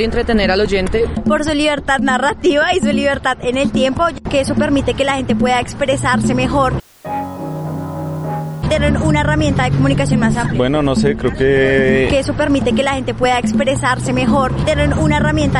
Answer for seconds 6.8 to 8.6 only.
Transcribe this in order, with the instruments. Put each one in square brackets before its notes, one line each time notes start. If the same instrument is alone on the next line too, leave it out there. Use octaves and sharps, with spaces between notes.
[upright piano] F#1 D#5 G#5
F#2 D#3
F#1
F#2 D#3
D#2 D#5 G#5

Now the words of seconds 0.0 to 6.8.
y entretener al oyente. Por su libertad narrativa y su libertad en el tiempo, que eso permite que la gente pueda expresarse mejor,